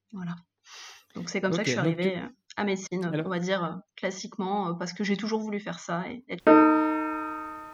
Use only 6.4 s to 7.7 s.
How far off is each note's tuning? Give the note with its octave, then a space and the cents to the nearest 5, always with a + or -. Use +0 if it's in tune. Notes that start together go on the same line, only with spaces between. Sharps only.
D#4 +0 A4 +45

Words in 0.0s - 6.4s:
Voilà. Donc c'est comme ça que je suis arrivée à médecine, on va dire classiquement, parce que j'ai toujours voulu faire ça et être